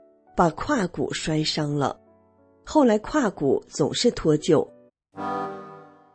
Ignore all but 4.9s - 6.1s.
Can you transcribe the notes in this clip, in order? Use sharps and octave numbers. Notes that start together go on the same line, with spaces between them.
G2 D#3 G3 B3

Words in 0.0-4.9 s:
把胯骨摔伤了。后来胯骨总是脱臼，